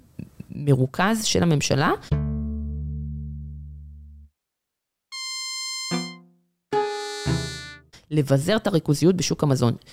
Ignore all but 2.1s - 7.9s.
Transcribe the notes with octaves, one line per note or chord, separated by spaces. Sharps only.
D2 D3 A3
C6
F3 B3 D6
D4 G#4
D#2 C3 E3